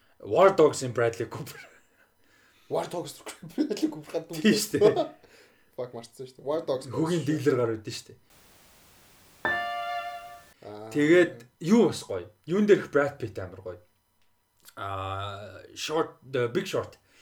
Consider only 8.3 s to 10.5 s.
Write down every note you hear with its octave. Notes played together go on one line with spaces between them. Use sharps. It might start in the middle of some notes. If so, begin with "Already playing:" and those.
D5 F5 A6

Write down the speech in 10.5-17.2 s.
Аа. Тэгээд юу бас гоё. Юун дээрх Brad Pitt амар гоё. Аа short the big short.